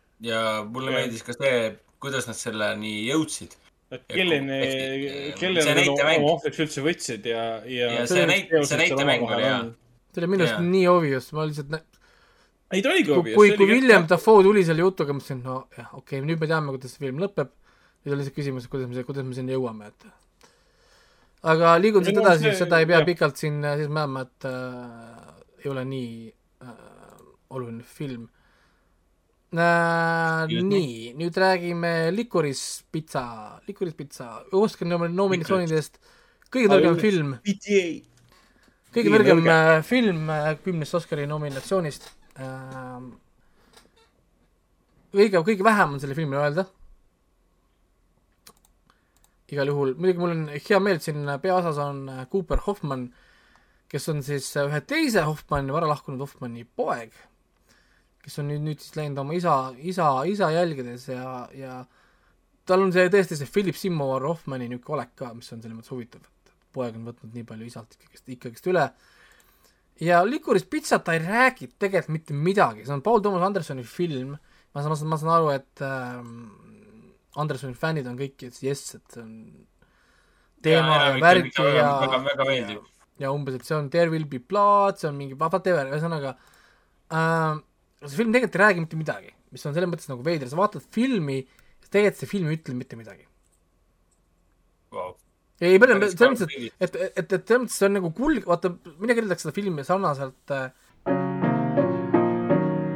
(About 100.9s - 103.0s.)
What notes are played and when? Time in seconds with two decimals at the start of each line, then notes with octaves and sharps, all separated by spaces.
101.06 C#3 F#3 C#4
101.42 C3 D#3 A#3
101.77 A#2 F#3 C#4
102.13 A#2 F3 A#3 D#4
102.49 D#3 F#3 C#4